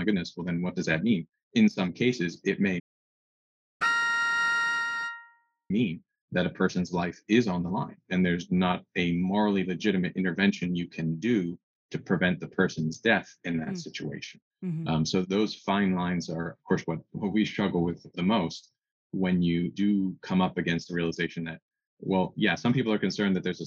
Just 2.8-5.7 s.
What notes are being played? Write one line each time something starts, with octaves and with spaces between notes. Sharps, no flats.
A#5 F6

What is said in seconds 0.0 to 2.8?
goodness, well, then what does that mean? In some cases, it may